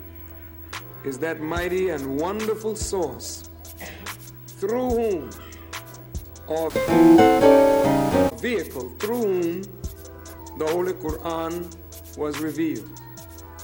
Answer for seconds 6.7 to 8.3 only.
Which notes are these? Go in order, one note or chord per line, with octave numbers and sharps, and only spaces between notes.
C5
E3 F3 B3
C4 A4 F#5
C#4 D#4 G4 A4 D5
C#3 G3 D#4
F#2 D#3 C4 C#4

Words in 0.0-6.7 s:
is that mighty and wonderful source through whom, or